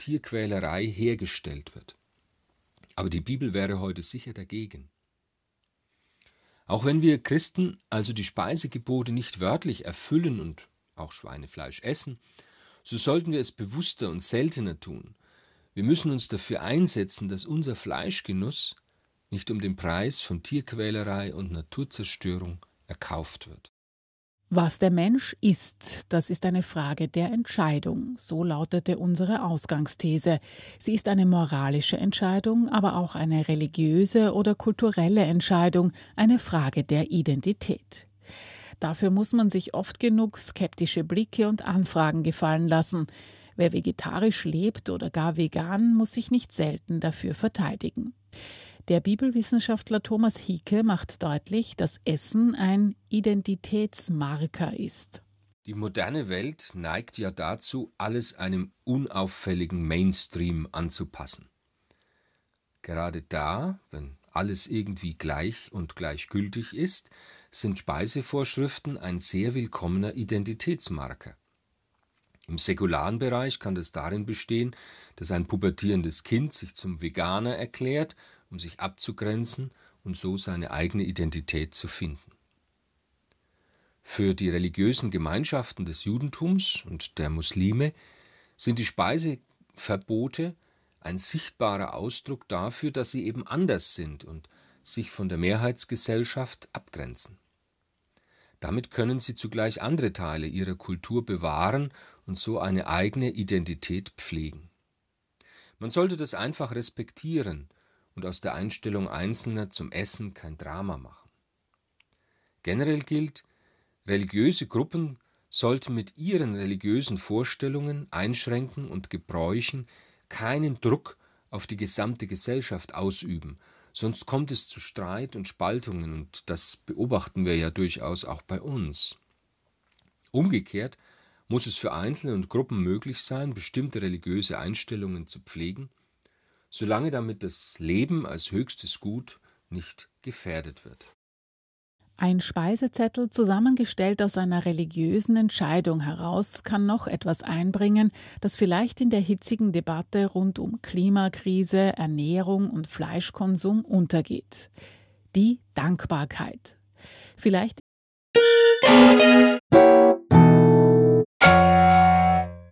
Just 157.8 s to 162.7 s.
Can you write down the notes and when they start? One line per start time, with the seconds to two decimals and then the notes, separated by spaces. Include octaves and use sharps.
158.36 A#4 F#6 A6
158.83 B3 G#4 C5 D5 A5 F6
159.20 D#5
159.72 A#3 E4 G4 C#5 F#5
160.31 B2 E3 D#4 A4
161.42 F2 C#5 F#5 F6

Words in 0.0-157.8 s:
Tierquälerei hergestellt wird. Aber die Bibel wäre heute sicher dagegen. Auch wenn wir Christen also die Speisegebote nicht wörtlich erfüllen und auch Schweinefleisch essen, so sollten wir es bewusster und seltener tun. Wir müssen uns dafür einsetzen, dass unser Fleischgenuss nicht um den Preis von Tierquälerei und Naturzerstörung erkauft wird. Was der Mensch ist, das ist eine Frage der Entscheidung, so lautete unsere Ausgangsthese. Sie ist eine moralische Entscheidung, aber auch eine religiöse oder kulturelle Entscheidung, eine Frage der Identität. Dafür muss man sich oft genug skeptische Blicke und Anfragen gefallen lassen. Wer vegetarisch lebt oder gar vegan, muss sich nicht selten dafür verteidigen. Der Bibelwissenschaftler Thomas Hieke macht deutlich, dass Essen ein Identitätsmarker ist. Die moderne Welt neigt ja dazu, alles einem unauffälligen Mainstream anzupassen. Gerade da, wenn alles irgendwie gleich und gleichgültig ist, sind Speisevorschriften ein sehr willkommener Identitätsmarker. Im säkularen Bereich kann das darin bestehen, dass ein pubertierendes Kind sich zum Veganer erklärt, um sich abzugrenzen und so seine eigene Identität zu finden. Für die religiösen Gemeinschaften des Judentums und der Muslime sind die Speiseverbote ein sichtbarer Ausdruck dafür, dass sie eben anders sind und sich von der Mehrheitsgesellschaft abgrenzen. Damit können sie zugleich andere Teile ihrer Kultur bewahren und so eine eigene Identität pflegen. Man sollte das einfach respektieren und aus der Einstellung Einzelner zum Essen kein Drama machen. Generell gilt, religiöse Gruppen sollten mit ihren religiösen Vorstellungen, Einschränken und Gebräuchen keinen Druck auf die gesamte Gesellschaft ausüben, sonst kommt es zu Streit und Spaltungen, und das beobachten wir ja durchaus auch bei uns. Umgekehrt muss es für Einzelne und Gruppen möglich sein, bestimmte religiöse Einstellungen zu pflegen, solange damit das Leben als höchstes Gut nicht gefährdet wird. Ein Speisezettel, zusammengestellt aus einer religiösen Entscheidung heraus, kann noch etwas einbringen, das vielleicht in der hitzigen Debatte rund um Klimakrise, Ernährung und Fleischkonsum untergeht. Die Dankbarkeit. Vielleicht